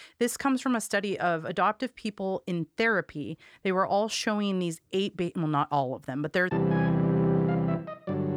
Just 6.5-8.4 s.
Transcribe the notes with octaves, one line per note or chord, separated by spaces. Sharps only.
E2 C3 E3 G3 A5
G#5
F5
E5
D#5
G2 D3 F#3 D5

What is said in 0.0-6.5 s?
this comes from a study of adoptive people in therapy. They were all showing these eight, be- well, not all of them, but there are